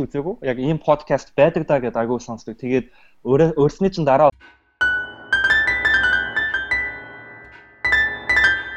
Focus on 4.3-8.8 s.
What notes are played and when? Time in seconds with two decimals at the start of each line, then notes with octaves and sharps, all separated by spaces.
4.81 F#6
5.33 G6
5.44 G6
5.50 A6
5.67 B6
5.85 A6
5.94 G6
6.03 F#6
6.13 G6
6.36 A6
6.54 G6
6.71 B6
7.85 B6
7.92 A6
8.29 B6
8.36 A6
8.44 G6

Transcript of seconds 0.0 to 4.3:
үзээгүй. Яг ийм подкаст байдаг да гэдээ айгүй сонсдог. Тэгээд өөрсний чинь дараа